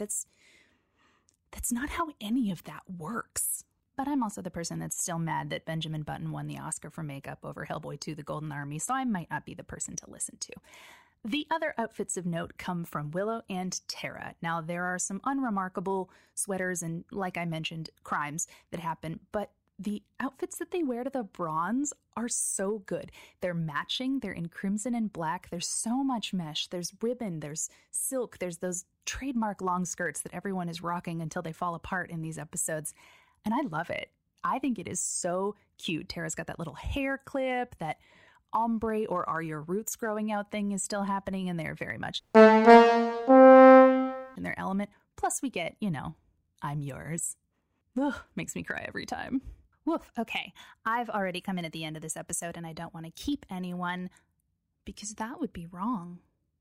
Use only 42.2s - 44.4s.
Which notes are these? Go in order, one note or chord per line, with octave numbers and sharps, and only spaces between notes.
A3
A#3
C4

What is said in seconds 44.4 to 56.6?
in their element. Plus, we get, you know, I'm yours. Ugh, makes me cry every time. Woof. Okay. I've already come in at the end of this episode and I don't want to keep anyone because that would be wrong.